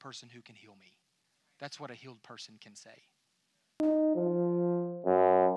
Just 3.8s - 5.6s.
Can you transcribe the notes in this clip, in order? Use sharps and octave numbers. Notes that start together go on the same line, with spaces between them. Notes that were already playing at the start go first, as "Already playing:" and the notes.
Already playing: D#4
F3
F#2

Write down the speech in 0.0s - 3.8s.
person who can heal me. That's what a healed person can say.